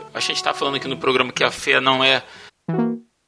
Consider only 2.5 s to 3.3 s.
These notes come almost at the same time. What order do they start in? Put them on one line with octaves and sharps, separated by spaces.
E3 F#4 A#3